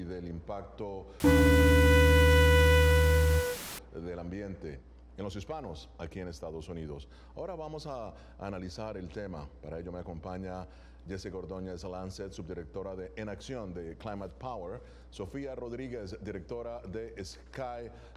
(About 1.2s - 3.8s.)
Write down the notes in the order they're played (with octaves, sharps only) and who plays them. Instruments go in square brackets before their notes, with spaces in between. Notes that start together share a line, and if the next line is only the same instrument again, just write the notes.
[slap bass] D#2 C#4 D4 [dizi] B4